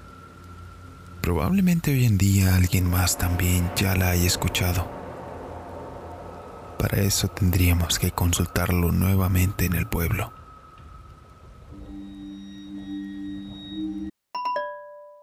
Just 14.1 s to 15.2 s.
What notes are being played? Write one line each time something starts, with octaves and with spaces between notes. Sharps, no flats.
B5
B5
D5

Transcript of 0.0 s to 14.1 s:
Probablemente hoy en día alguien más también ya la haya escuchado. Para eso tendríamos que consultarlo nuevamente en el pueblo.